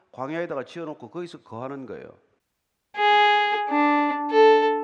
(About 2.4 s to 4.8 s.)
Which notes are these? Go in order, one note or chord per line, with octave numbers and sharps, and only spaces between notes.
G#4
D4
A4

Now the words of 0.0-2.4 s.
광야에다가 지어놓고 거기서 거하는 거예요.